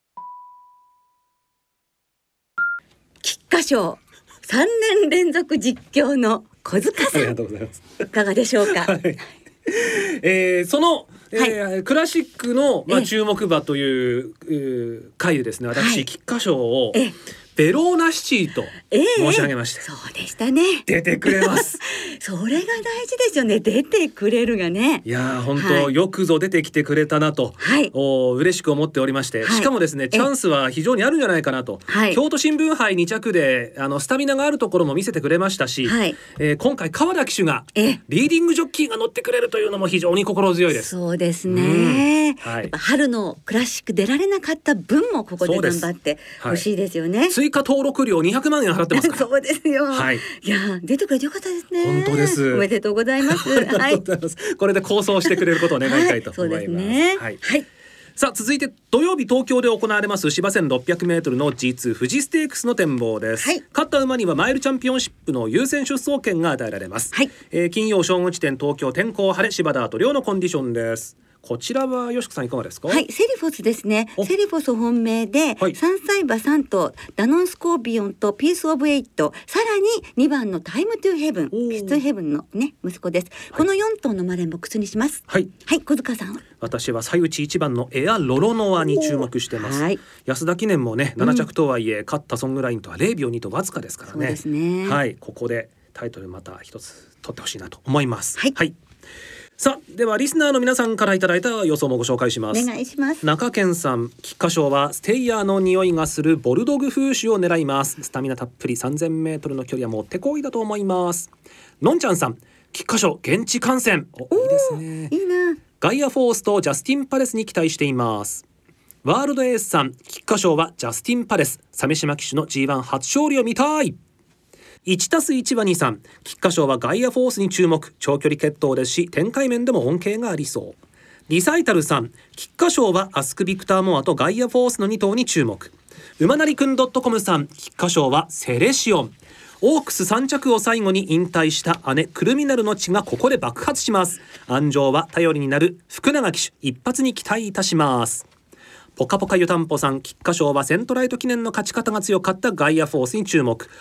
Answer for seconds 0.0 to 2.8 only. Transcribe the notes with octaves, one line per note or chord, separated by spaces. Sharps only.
B5
F6